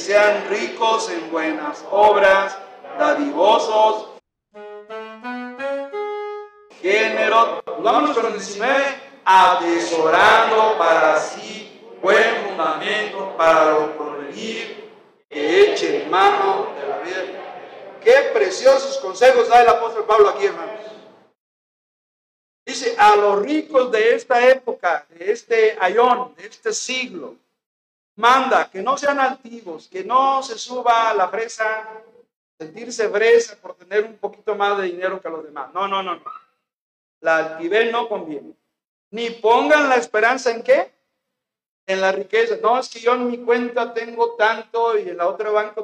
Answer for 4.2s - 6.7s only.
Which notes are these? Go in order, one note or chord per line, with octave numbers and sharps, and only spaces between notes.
G#3
A3
B3
C#4
G#4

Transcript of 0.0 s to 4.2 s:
sean ricos en buenas obras, dadivosos,